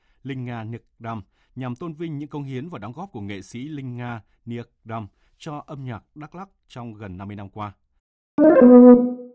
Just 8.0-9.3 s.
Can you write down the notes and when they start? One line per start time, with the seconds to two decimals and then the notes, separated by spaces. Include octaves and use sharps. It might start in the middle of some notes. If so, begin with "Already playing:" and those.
8.38 D4
8.44 D#4
8.50 F4
8.55 C5
8.61 B3